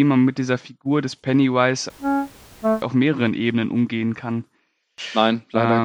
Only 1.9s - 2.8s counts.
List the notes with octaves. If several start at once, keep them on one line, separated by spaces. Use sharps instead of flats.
C#4
A3